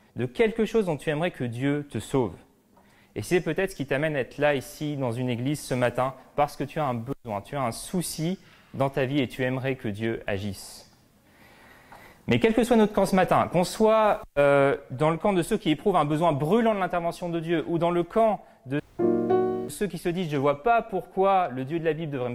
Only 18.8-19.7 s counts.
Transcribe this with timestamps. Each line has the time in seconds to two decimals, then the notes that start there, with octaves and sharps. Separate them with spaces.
18.99 A#2 F#3 A#3 D#4 F4
19.30 F#4